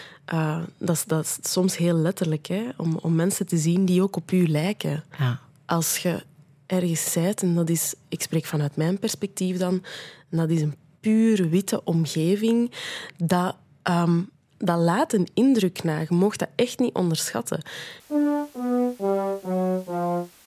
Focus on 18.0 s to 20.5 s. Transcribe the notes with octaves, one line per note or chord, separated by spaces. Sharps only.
D4
B3
G3
F#3
F3